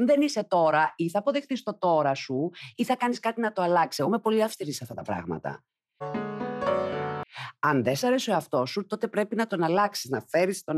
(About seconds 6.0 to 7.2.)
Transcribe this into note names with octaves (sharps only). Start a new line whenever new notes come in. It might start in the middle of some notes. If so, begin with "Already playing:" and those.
Already playing: D3 C#5
G#3
B3
C#5
F#2 D5
D3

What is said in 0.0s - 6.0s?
Αν δεν είσαι τώρα ή θα αποδεχτείς το τώρα σου ή θα κάνεις κάτι να το αλλάξει. Εγώ είμαι πολύ αυστηρή σε αυτά τα πράγματα.